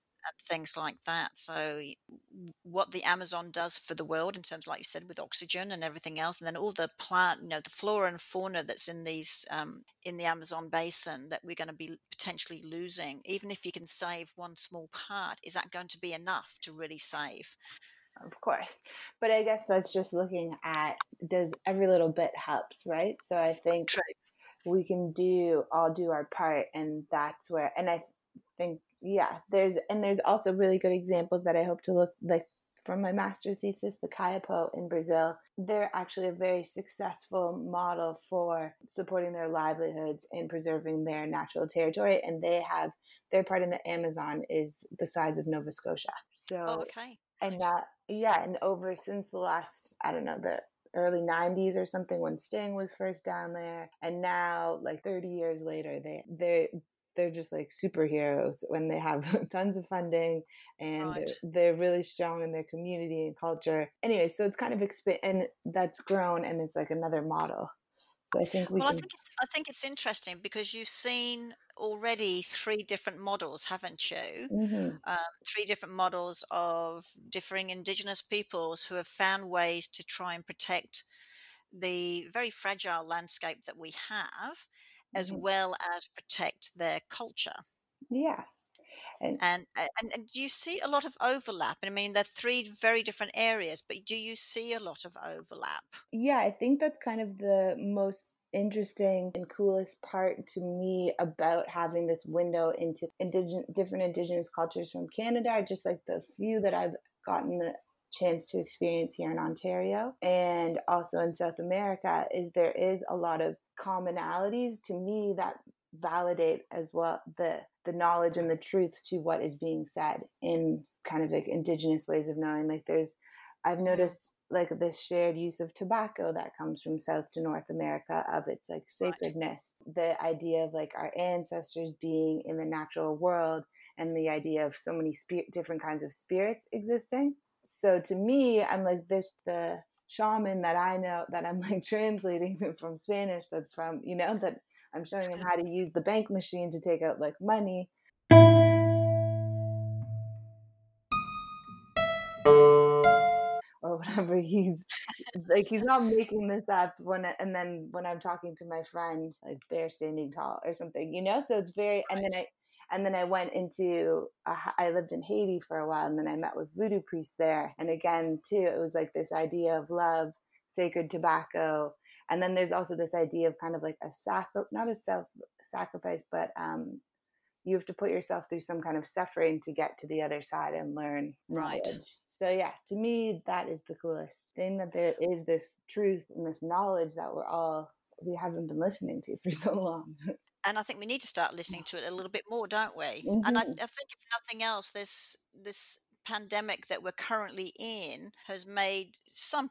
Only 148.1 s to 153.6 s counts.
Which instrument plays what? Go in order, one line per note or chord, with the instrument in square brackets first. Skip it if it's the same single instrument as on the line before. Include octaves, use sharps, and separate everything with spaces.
[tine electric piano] A2 [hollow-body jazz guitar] E4
[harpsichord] D#6
E5
D3
F5